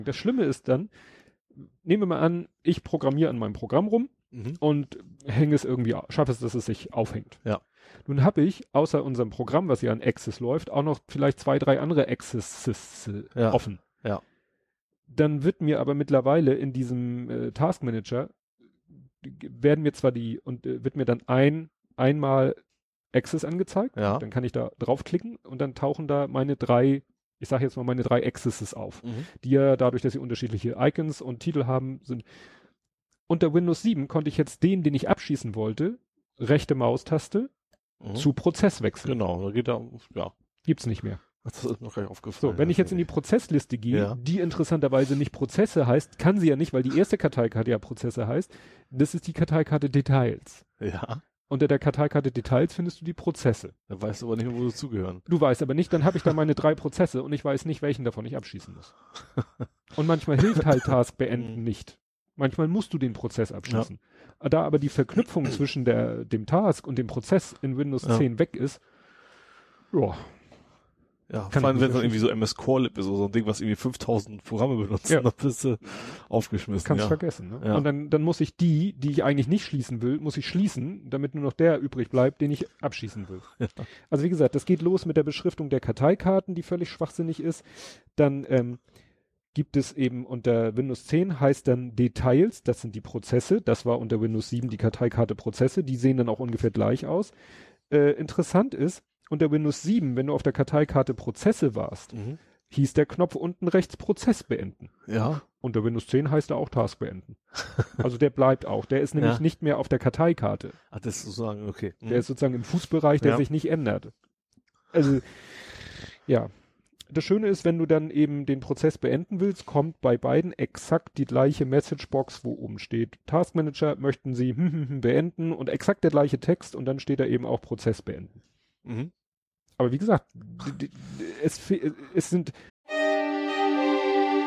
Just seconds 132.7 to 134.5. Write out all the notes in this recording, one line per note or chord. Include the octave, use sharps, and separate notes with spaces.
D4 G4 D#5
D#5
C5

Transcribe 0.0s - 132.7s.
Das Schlimme ist dann, nehmen wir mal an, ich programmiere an meinem Programm rum Mhm. und hänge es irgendwie, schaffe es, dass es sich aufhängt. Ja. Nun habe ich, außer unserem Programm, was ja an Access läuft, auch noch vielleicht zwei, drei andere Accesses äh, Ja. offen. Ja. Dann wird mir aber mittlerweile in diesem äh, Task Manager werden mir zwar die und äh, wird mir dann ein einmal Access angezeigt, Ja. dann kann ich da draufklicken und dann tauchen da meine drei, ich sage jetzt mal meine drei Accesses auf Mhm. die ja dadurch, dass sie unterschiedliche Icons und Titel haben, sind. Unter Windows 7 konnte ich jetzt den, den ich abschießen wollte, rechte Maustaste Mhm. zu Prozess wechseln. Genau, da geht da, ja. Gibt's nicht mehr. Das ist noch gar nicht aufgefallen. So, wenn ich jetzt in die Prozessliste gehe, Ja. die interessanterweise nicht Prozesse heißt, kann sie ja nicht, weil die erste Karteikarte ja Prozesse heißt. Das ist die Karteikarte Details. Ja. Unter der Karteikarte Details findest du die Prozesse. Da weißt du aber nicht mehr, wo sie zugehören. Du weißt aber nicht, dann habe ich da meine drei Prozesse und ich weiß nicht, welchen davon ich abschießen muss. Und manchmal hilft halt Task beenden Mhm. nicht. Manchmal musst du den Prozess abschließen. Da aber die Verknüpfung zwischen der, dem Task und dem Prozess in Windows Ja. 10 weg ist, ja, Ja, Kann vor allem, wenn es dann irgendwie so MS Core Lib ist oder so ein Ding, was irgendwie 5000 Programme benutzt, Ja. dann bist du aufgeschmissen. kannst ja. vergessen. Ne? Ja. Und dann, dann muss ich die, die ich eigentlich nicht schließen will, muss ich schließen, damit nur noch der übrig bleibt, den ich abschießen will. Ja. Also wie gesagt, das geht los mit der Beschriftung der Karteikarten, die völlig schwachsinnig ist. Dann ähm, gibt es eben unter Windows 10 heißt dann Details, das sind die Prozesse. Das war unter Windows 7 die Karteikarte Prozesse. Die sehen dann auch ungefähr gleich aus. Äh, interessant ist, unter Windows 7, wenn du auf der Karteikarte Prozesse warst, Mhm. hieß der Knopf unten rechts Prozess beenden. Ja. Unter Windows 10 heißt er auch Task beenden. Also der bleibt auch. Der ist nämlich Ja. nicht mehr auf der Karteikarte. Ach, das ist sozusagen, okay. Mhm. Der ist sozusagen im Fußbereich, der Ja. sich nicht ändert. Also, ja. Das Schöne ist, wenn du dann eben den Prozess beenden willst, kommt bei beiden exakt die gleiche Messagebox, wo oben steht Task Manager, möchten Sie beenden und exakt der gleiche Text und dann steht da eben auch Prozess beenden. Mhm. Aber wie gesagt, es, es sind